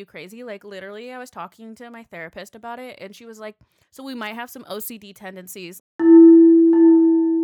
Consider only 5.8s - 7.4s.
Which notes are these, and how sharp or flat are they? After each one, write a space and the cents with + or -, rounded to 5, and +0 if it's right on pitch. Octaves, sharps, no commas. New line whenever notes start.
E4 +5
E4 -10